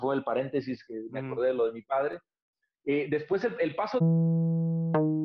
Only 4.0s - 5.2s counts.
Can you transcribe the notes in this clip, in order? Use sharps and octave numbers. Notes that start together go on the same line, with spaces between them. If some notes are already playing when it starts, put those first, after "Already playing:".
Already playing: E3
D#3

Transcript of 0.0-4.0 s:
fue el paréntesis que me acordé de lo de mi padre. Eh, después el, paso